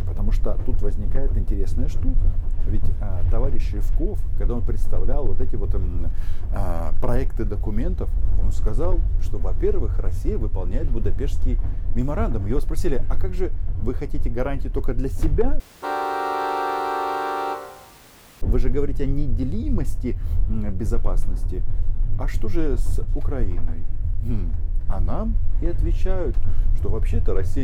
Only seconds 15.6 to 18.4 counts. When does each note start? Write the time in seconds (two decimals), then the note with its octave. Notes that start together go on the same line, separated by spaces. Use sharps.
15.83 D4 F#4 G4 A4 A#4 C5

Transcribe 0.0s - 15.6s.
Потому что тут возникает интересная штука. Ведь а, товарищ Ревков, когда он представлял вот эти вот а, проекты документов, он сказал, что, во-первых, Россия выполняет Будапештский меморандум. Его спросили, а как же вы хотите гарантии только для себя?